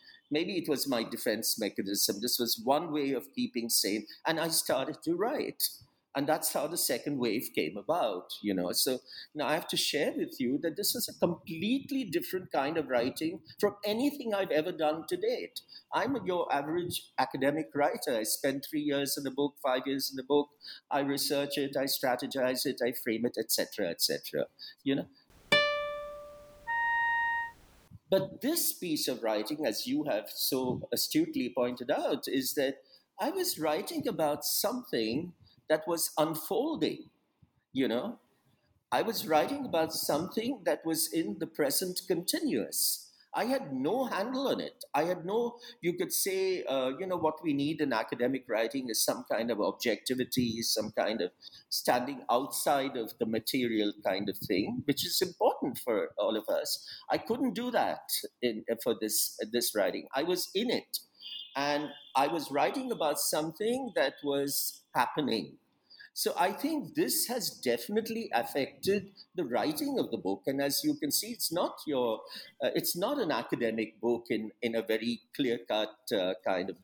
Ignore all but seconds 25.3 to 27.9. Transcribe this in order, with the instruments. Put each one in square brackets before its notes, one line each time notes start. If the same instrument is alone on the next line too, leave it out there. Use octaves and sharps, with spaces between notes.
[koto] D5
[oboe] A#5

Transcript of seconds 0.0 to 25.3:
Maybe it was my defense mechanism. This was one way of keeping sane and i started to write and that's how the second wave came about you know. So now i have to share with you that this is a completely different kind of writing from anything i've ever done to date. I'm your average academic writer. I spend three years in the book five years in the book. I research it i strategize it i frame it etc etc you know.